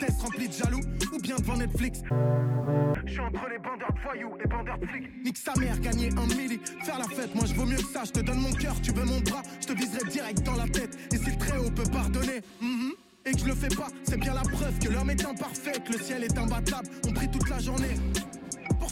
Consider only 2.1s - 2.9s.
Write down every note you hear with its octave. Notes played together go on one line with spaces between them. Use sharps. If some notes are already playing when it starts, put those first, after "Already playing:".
Already playing: B2 D3
B2 D3